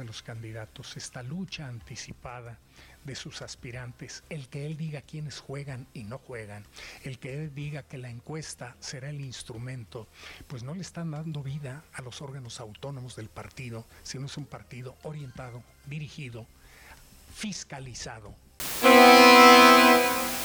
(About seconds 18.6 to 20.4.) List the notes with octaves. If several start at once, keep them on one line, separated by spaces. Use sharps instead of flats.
B3 C4 E4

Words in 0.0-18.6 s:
de los candidatos, esta lucha anticipada de sus aspirantes, el que él diga quiénes juegan y no juegan, el que él diga que la encuesta será el instrumento, pues no le están dando vida a los órganos autónomos del partido, sino es un partido orientado, dirigido, fiscalizado